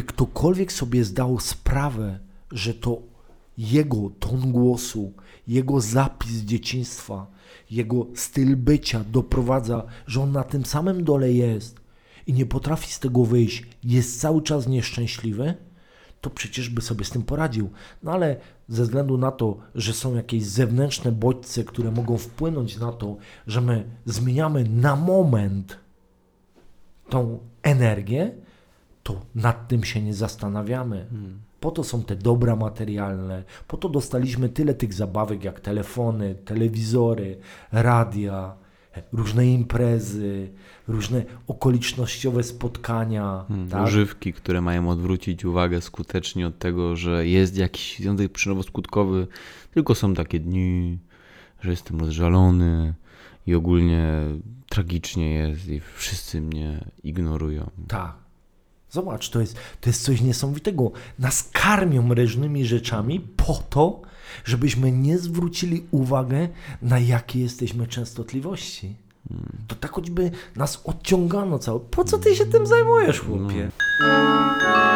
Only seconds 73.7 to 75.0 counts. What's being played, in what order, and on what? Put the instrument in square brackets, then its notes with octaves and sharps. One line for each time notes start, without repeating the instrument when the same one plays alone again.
[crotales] G#6
[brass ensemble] D3 A3 C#4 [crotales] E6
[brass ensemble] A2 G#3 C#4 F#4 [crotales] G#6
[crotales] D6